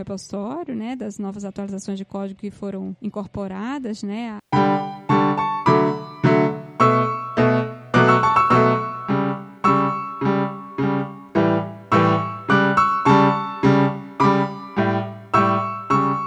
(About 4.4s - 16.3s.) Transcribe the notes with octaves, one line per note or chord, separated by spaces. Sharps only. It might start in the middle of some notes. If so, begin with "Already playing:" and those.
D3 G3 G5 B5
D3 G3 A5 C#6
A5 C#6
D3 F#3 A3 B5 D6
D3 F#3 A3
B2 A3 C#6 E6
B2 A3
B2 F#3 A3 D6 F#6
C#6 E6
A5 C#6
C#6 E6
B2 F#3 A3 C#6 E6
C#3 G3
C#3 G3 C#6 E6
C#3 G3
C#3 G3
A2 E3 G3
A2 E3 G3 C#6 E6
C#3 G3 D6 F#6
C#6 E6
C#3 G3 A5 C#6
C#3 G3
C#3 G3 B5 D6
A2 G3
A2 G3 C#6 E6
C#3 G3 C#6 E6